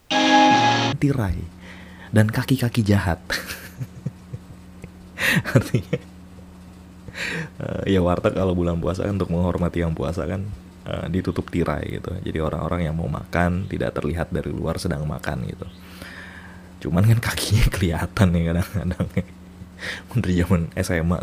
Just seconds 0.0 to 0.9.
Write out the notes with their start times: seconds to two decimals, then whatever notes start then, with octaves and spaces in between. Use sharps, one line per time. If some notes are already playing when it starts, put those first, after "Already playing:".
0.12 C4 D#4 G#5
0.52 A#2 C#4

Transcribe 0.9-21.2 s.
tirai dan kaki-kaki jahat. Artinya uh, ya warteg kalau bulan puasa kan untuk menghormati yang puasa kan uh, ditutup tirai gitu. Jadi orang-orang yang mau makan tidak terlihat dari luar sedang makan gitu. Cuman kan kakinya kelihatan nih kadang-kadang. Dari zaman SMA